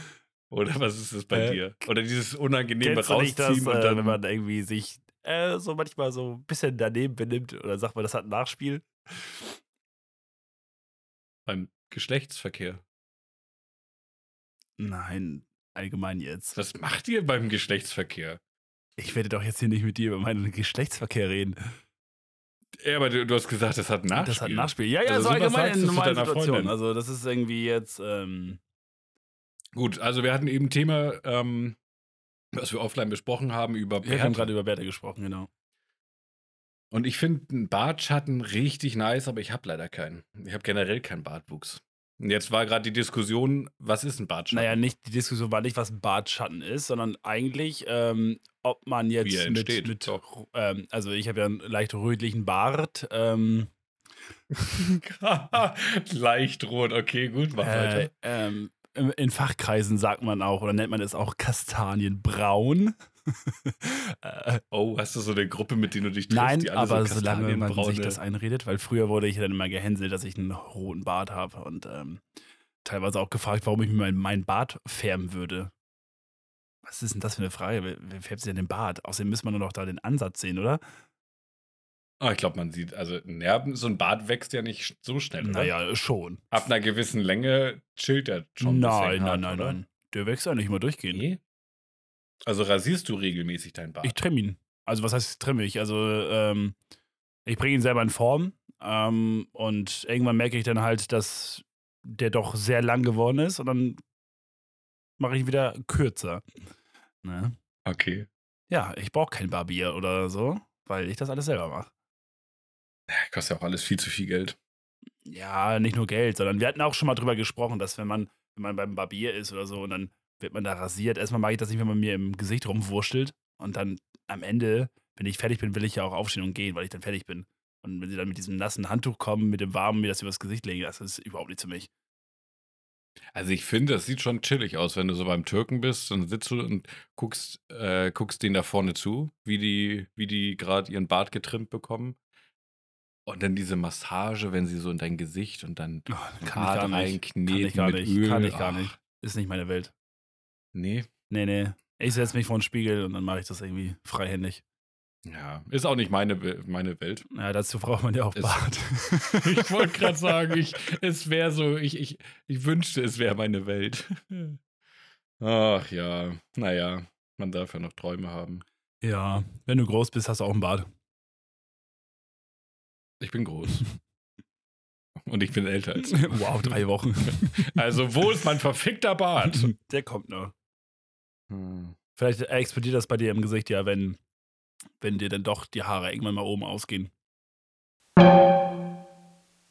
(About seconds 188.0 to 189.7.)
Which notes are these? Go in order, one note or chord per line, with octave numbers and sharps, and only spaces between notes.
F3 C#5 G5